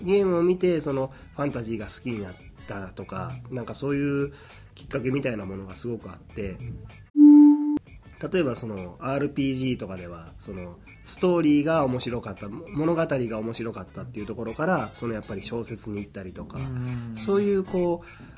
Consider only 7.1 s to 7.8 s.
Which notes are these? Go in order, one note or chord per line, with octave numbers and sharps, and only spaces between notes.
D4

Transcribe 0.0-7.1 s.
ゲームを見てそのファンタジーが好きになったとか、なんかそういうきっかけみたいなものがすごくあって、